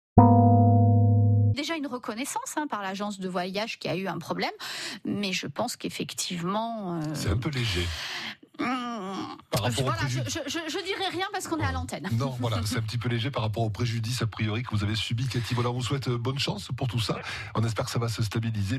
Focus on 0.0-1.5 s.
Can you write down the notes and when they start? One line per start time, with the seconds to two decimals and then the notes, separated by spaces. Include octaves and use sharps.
0.17 G#2 A#3 B3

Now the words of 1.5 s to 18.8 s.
déjà une reconnaissance hein, par l'agence de voyage qui a eu un problème. Mais je pense qu'effectivement... euh, C'est un peu léger. hum, Par rapport voilà, je, je, je, je dirais rien parce qu'on est à l'antenne. Non, voilà, c'est un petit peu léger par rapport au préjudice a priori que vous avez subi, Cathy. Voilà, on vous souhaite euh, bonne chance pour tout ça. On espère que ça va se stabiliser.